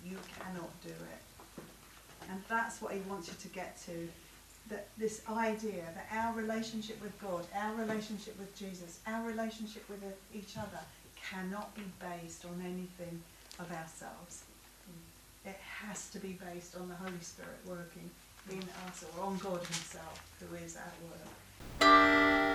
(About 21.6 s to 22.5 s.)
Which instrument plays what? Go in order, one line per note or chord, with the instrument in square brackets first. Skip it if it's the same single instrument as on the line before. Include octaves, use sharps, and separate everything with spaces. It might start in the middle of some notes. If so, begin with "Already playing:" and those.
[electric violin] D4 A#4 [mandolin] G4 E5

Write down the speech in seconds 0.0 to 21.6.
You cannot do it. And that's what he wants you to get to. That this idea that our relationship with God, our relationship with Jesus, our relationship with each other cannot be based on anything of ourselves. It has to be based on the Holy Spirit working in us or on God Himself who is at work